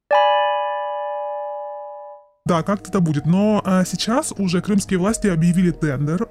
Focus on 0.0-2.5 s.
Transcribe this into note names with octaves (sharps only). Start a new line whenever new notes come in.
D5 G#5 B5